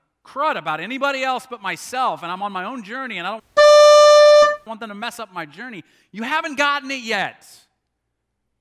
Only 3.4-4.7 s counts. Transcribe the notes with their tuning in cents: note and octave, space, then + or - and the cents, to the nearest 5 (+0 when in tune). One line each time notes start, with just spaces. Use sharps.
D5 +20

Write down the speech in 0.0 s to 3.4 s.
crud about anybody else but myself, and I'm on my own journey and I don't